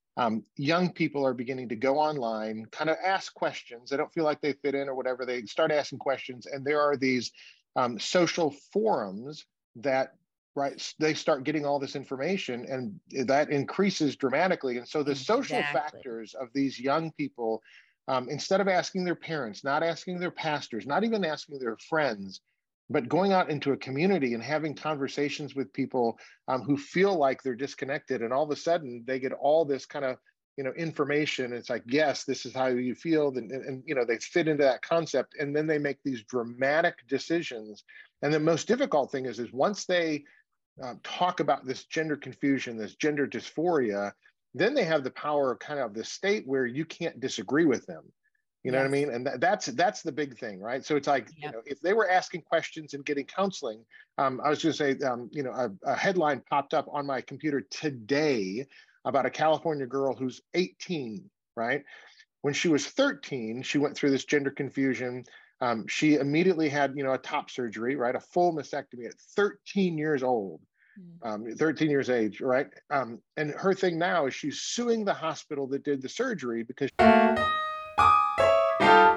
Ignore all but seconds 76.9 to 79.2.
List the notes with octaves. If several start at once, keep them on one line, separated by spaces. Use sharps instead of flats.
A3 A#3 F#4 F#5
D#5
G#5 D6 D#6
C#5 E5
G3 D#4 F4 G4 A4 F5